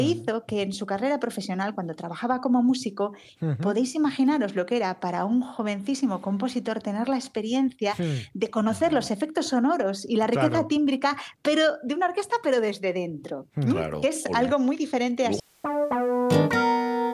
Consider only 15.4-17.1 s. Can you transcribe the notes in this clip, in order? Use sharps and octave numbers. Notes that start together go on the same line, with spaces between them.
D4
B3
D#3 G#3 D4
B3 A#4 A#5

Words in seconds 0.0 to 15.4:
hizo que en su carrera profesional, cuando trabajaba como músico, podéis imaginaros lo que era para un jovencísimo compositor tener la experiencia de conocer los efectos sonoros y la riqueza Claro. tímbrica, pero de una orquesta, pero desde dentro. Mm. Claro, que es algo muy diferente a Lujo.